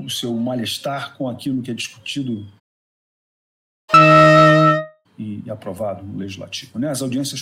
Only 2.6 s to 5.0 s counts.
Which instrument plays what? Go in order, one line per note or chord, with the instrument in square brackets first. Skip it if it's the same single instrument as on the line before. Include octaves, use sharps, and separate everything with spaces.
[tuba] D#3 [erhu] D#5 [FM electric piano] E6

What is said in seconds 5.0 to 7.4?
e, e aprovado no legislativo. Né? As audiências